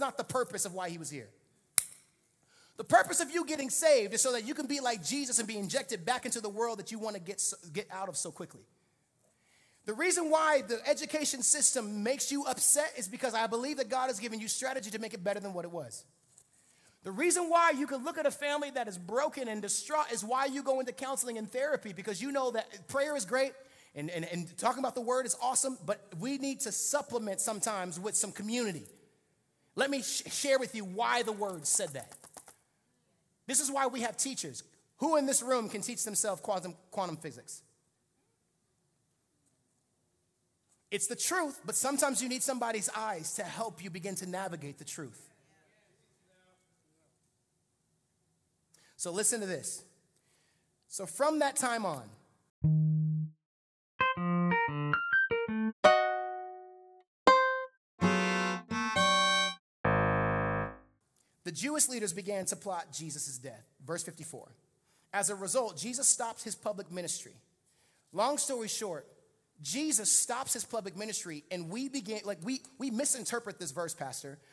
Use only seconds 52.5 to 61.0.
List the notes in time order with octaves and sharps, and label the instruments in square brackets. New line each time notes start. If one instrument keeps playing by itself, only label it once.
[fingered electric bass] D#3
[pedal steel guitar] C5
F3
A#4
D3
F6
G6
A#4
A3
[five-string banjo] F#4 D#5 F#5
C5
[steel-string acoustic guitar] F#3 B3 G#4 [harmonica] A3 F4
[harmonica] A3 [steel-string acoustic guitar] A#3
[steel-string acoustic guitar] F#3 D5 [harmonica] G5 C#6
[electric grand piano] G#1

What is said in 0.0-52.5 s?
not the purpose of why he was here. The purpose of you getting saved is so that you can be like Jesus and be injected back into the world that you want to get, get out of so quickly. The reason why the education system makes you upset is because I believe that God has given you strategy to make it better than what it was. The reason why you can look at a family that is broken and distraught is why you go into counseling and therapy because you know that prayer is great and, and, and talking about the word is awesome, but we need to supplement sometimes with some community. Let me sh- share with you why the word said that. This is why we have teachers. Who in this room can teach themselves quantum, quantum physics? It's the truth, but sometimes you need somebody's eyes to help you begin to navigate the truth. So listen to this. So from that time on,